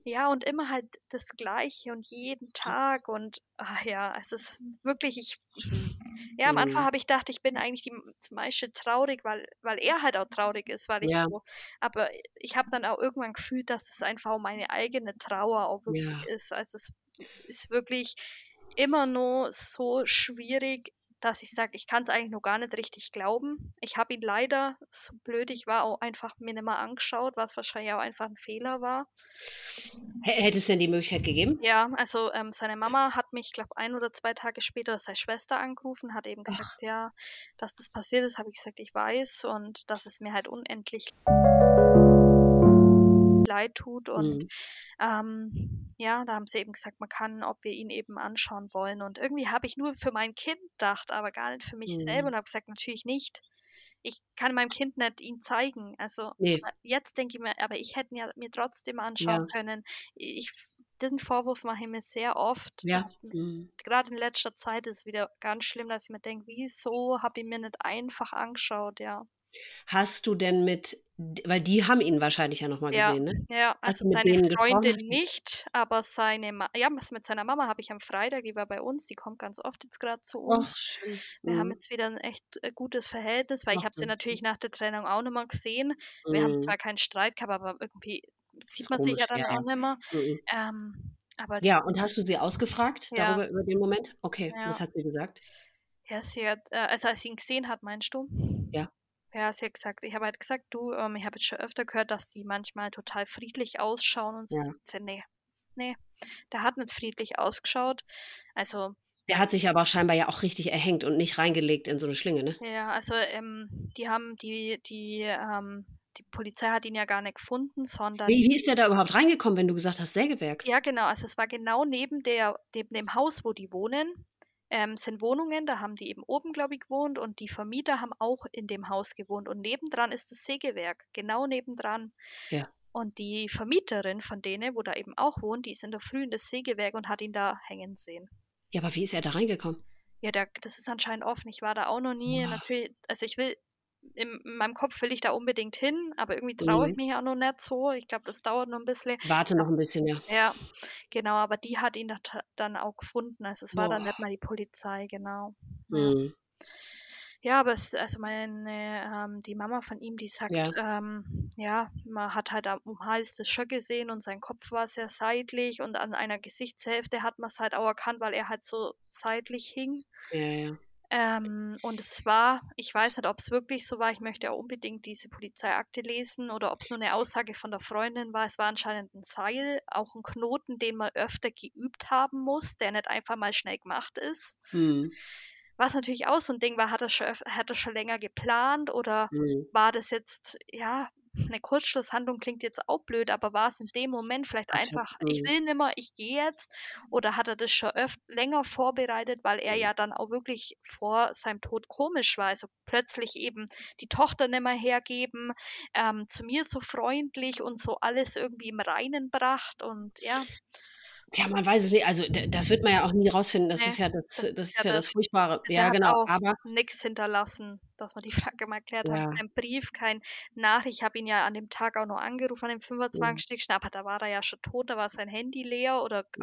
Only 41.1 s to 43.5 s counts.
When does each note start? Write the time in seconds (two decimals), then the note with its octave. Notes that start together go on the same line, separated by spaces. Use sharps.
41.27 C#2 C#3 G#3 D5 F#5
41.44 C#5 F5
41.60 B4 D5
41.78 G#4 B4
41.94 C#2 C#3 G#3 F4 G#4
42.62 G#2 F#3 A3 F4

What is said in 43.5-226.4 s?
leid tut und Mhm. ähm, ja, da haben sie eben gesagt, man kann, ob wir ihn eben anschauen wollen und irgendwie habe ich nur für mein Kind gedacht, aber gar nicht für mich Mhm. selber und habe gesagt, natürlich nicht. Ich kann meinem Kind nicht ihn zeigen. Also Nee. jetzt denke ich mir, aber ich hätte ja mir trotzdem anschauen können. Ich den Vorwurf mache ich mir sehr oft. Ja. Mhm. gerade in letzter Zeit ist es wieder ganz schlimm, dass ich mir denke, wieso habe ich mir nicht einfach angeschaut, ja. Hast du denn mit, weil die haben ihn wahrscheinlich ja nochmal Ja, gesehen, ne? ja, also seine gesprochen? Freundin nicht, aber seine, Ma ja, mit seiner Mama habe ich am Freitag, die war bei uns, die kommt ganz oft jetzt gerade zu uns. Ach, schön. Wir haben Mhm. jetzt wieder ein echt äh, gutes Verhältnis, weil ich Ach, habe sie natürlich nach der Trennung auch mehr gesehen. Wir haben Mhm. zwar keinen Streit gehabt, aber irgendwie sieht man sich ja komisch, dann ja, auch nicht mehr. Mhm. Ähm, aber Ja, und hast du sie ausgefragt Ja. darüber, über den Moment? Okay, was hat sie gesagt? Ja, sie hat, äh, also als sie ihn gesehen hat, meinst du? Ja. Ja, sie hat gesagt, ich habe halt gesagt, du, ähm, ich habe jetzt schon öfter gehört, dass die manchmal total friedlich ausschauen und sie Ja. sagt, sie, nee, nee, der hat nicht friedlich ausgeschaut. Also, Der hat sich aber scheinbar ja auch richtig erhängt und nicht reingelegt in so eine Schlinge, ne? ja, also, ähm, die haben, die, die, ähm, die Polizei hat ihn ja gar nicht gefunden, sondern Wie, wie ist der da überhaupt reingekommen, wenn du gesagt hast, Sägewerk? Ja, genau. Also es war genau neben der, neben dem Haus, wo die wohnen, ähm, sind Wohnungen. Da haben die eben oben, glaube ich, gewohnt und die Vermieter haben auch in dem Haus gewohnt. Und nebendran ist das Sägewerk, genau nebendran. Ja. Und die Vermieterin von denen, wo da eben auch wohnt, die ist in der Früh in das Sägewerk und hat ihn da hängen sehen. Ja, aber wie ist er da reingekommen? Ja, der, das ist anscheinend offen. Ich war da auch noch nie. Ja. Natürlich, also ich will, in, in meinem Kopf will ich da unbedingt hin, aber irgendwie traue ich Mhm. mich auch noch nicht so. Ich glaube, das dauert noch ein bisschen. Warte noch ein bisschen, ja. Ja, genau, aber die hat ihn dann auch gefunden. Also es war dann Boah. nicht mal die Polizei, genau. Ja, Mhm. ja aber es, also meine, ähm, die Mama von ihm, die sagt, ähm, ja, man hat halt am Hals das schon gesehen und sein Kopf war sehr seitlich und an einer Gesichtshälfte hat man es halt auch erkannt, weil er halt so seitlich hing. Ja, ja. Ähm, und es war, ich weiß nicht, ob es wirklich so war, ich möchte auch unbedingt diese Polizeiakte lesen oder ob es nur eine Aussage von der Freundin war. Es war anscheinend ein Seil, auch ein Knoten, den man öfter geübt haben muss, der nicht einfach mal schnell gemacht ist. Mhm. Was natürlich auch so ein Ding war, hat er schon, hat er schon länger geplant oder Mhm. war das jetzt, ja, eine Kurzschlusshandlung klingt jetzt auch blöd, aber war es in dem Moment vielleicht einfach, ich mhm. will nimmer, ich gehe jetzt? Oder hat er das schon öfter länger vorbereitet, weil er ja dann auch wirklich vor seinem Tod komisch war? Also plötzlich eben die Tochter nimmer hergeben, ähm, zu mir so freundlich und so alles irgendwie im Reinen bracht und ja, Tja, man weiß es nicht. Also das wird man ja auch nie rausfinden. Das Nee, ist ja das, das, das ist ja ja das das- Furchtbare. Ja, genau. auch Aber nichts hinterlassen, dass man die Frage mal erklärt Ja. hat. Kein Brief, kein Nachricht. Ich habe ihn ja an dem Tag auch noch angerufen, an dem 25. Mhm. aber da war er ja schon tot, da war sein Handy leer oder Mhm.